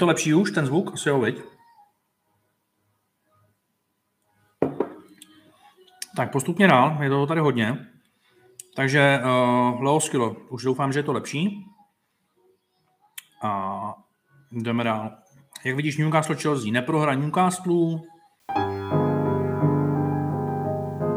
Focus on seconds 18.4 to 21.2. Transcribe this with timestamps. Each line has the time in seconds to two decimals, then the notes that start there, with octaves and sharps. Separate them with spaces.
18.49 G5
18.56 G2 G#5
18.91 D3 F3 G#3 B3
19.25 G2
19.60 D3 F3 G#3 B3
19.95 G2 G5
20.05 G5
20.12 G#5
20.30 D3 F3 G#3 B3 G5
20.47 G5
20.64 G2 D#5
21.00 F3 G#3 B3